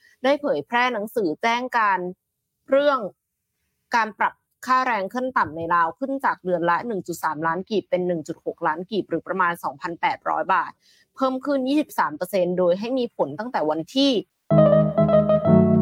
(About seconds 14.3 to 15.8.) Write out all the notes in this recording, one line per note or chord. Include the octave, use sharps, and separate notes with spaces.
D#2 D#3 G#3 E5
D#5
D5
D#5
D#2 D#3 G#3 E5
E5
D#5
D#5
G2 D#3 F#3 A3 E5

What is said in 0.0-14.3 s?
ได้เผยแพร่หนังสือแจ้งการเรื่องการปรับค่าแรงขึ้นต่ำในลาวขึ้นจากเดือนละ 1.3 ล้านกีบเป็น 1.6 ล้านกีบหรือประมาณ 2,800 บาท เพิ่มขึ้น 23%โดยให้มีผลตั้งแต่วันที่